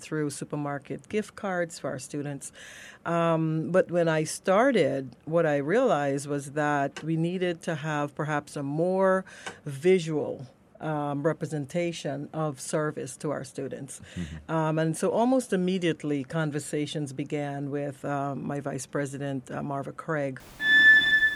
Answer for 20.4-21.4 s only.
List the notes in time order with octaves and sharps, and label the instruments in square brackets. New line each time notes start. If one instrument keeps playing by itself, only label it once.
[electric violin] A6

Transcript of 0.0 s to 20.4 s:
through supermarket gift cards for our students. Um, but when I started, what I realized was that we needed to have perhaps a more visual um, representation of service to our students. Mm-hmm. Um, and so almost immediately, conversations began with um, my vice president, uh, Marva Craig,